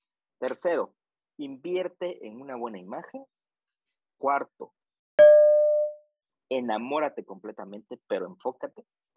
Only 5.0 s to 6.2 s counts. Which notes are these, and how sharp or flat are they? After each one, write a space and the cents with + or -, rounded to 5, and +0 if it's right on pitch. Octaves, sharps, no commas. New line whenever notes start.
D5 +35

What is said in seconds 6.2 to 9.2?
enamórate completamente, pero enfócate.